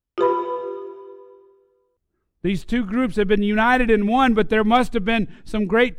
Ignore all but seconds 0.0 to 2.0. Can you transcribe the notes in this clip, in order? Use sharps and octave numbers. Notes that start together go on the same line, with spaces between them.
F4 G4 B4 B5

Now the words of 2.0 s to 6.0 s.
these two groups have been united in one, but there must have been some great